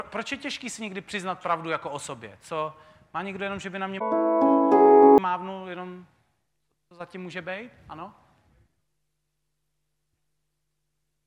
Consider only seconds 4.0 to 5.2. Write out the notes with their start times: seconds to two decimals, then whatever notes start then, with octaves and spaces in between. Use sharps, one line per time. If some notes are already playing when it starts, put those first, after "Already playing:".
Already playing: A3 B4 C#5
4.12 E4
4.41 C#4
4.71 F#3 G#4
5.02 C#4